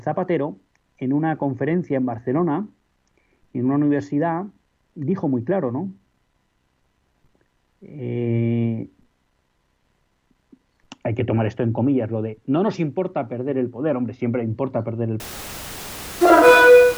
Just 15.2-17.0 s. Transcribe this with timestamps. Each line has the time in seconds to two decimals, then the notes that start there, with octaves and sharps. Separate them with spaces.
16.21 F4
16.26 F5
16.31 E4
16.36 D#4
16.41 B4